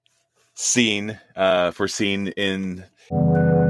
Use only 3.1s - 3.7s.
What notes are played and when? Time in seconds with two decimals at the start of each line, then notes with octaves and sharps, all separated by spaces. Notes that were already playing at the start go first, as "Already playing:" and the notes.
Already playing: F#2 C#3 E3 G3 B3
3.36 B4